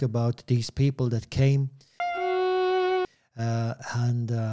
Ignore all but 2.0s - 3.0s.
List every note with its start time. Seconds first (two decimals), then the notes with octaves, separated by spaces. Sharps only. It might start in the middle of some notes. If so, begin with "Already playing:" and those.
Already playing: F5
2.20 F#4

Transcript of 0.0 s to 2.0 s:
about these people that came